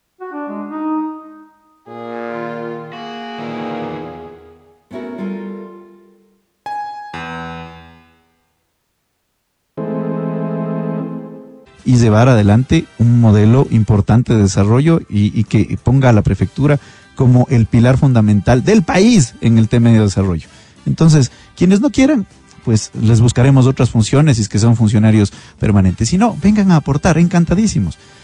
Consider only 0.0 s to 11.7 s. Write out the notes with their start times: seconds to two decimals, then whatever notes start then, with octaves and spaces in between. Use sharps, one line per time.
0.21 F#4
0.32 D4
0.48 G#3
0.67 D#4
1.88 A#2 G#4
2.30 D#3 F4
2.93 A#3 F#4 G#4
3.39 A#2 D#3 E3
3.83 E2
4.91 A3 B3 C#4 E4 F#4 A#4
5.18 G3 F4 A4 A#4 G#5
6.66 G#5
7.14 E2
9.78 E3 G#3 A3 C4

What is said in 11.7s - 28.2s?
y llevar adelante un modelo importante de desarrollo y, y que ponga a la prefectura como el pilar fundamental del país en el tema de desarrollo. Entonces, quienes no quieran, pues les buscaremos otras funciones si es que son funcionarios permanentes. Si no, vengan a aportar, encantadísimos.